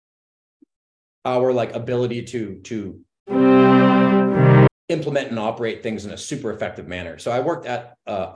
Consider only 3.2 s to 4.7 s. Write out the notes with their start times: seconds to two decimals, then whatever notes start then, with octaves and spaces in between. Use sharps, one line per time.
3.32 C3 G3 C4
4.32 C3 D#3 G3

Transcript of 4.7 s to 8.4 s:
implement and operate things in a super effective manner. So I worked at a,